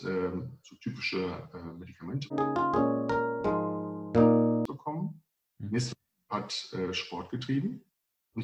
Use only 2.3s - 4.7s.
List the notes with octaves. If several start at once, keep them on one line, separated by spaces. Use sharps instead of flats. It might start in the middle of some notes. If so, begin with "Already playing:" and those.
Already playing: C#3 A#3 D#4
G#4
F4
A#2 G#3 C#4 G#4
A#4
G#2 F3 G#3 F4
A#2 A#3 D#4